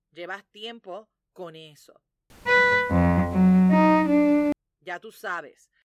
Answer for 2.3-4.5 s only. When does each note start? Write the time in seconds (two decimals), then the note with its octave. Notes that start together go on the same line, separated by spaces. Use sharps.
2.47 B4
2.91 F2
3.32 F#3
3.71 D#4
4.09 D4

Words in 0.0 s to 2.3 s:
Llevas tiempo con eso.